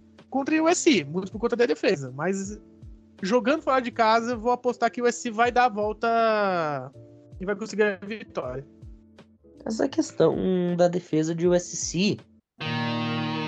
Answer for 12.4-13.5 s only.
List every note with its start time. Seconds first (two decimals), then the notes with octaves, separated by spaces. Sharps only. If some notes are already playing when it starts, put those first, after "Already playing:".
12.61 A#2 D#3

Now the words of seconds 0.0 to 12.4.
contra o USC, muito por conta da defesa. Mas jogando fora de casa, vou apostar que o USC vai dar a volta e vai conseguir a vitória. Essa questão da defesa de USC,